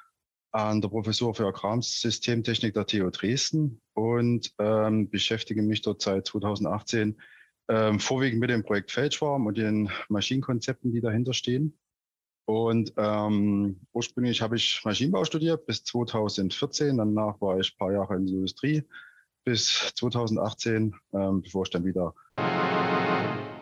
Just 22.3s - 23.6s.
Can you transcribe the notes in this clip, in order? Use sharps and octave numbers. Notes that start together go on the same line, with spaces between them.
A2 C3 D#3 F3 F#3 G#3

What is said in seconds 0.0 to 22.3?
an der Professur für Agrarsystemtechnik der TU Dresden und ähm, beschäftige mich dort seit 2018 ähm, vorwiegend mit dem Projekt Feldschwarm und den Maschinenkonzepten, die dahinter stehen. Und ähm, ursprünglich habe ich Maschinenbau studiert bis 2014. Danach war ich paar Jahre in der Industrie bis 2018, ähm, bevor ich dann wieder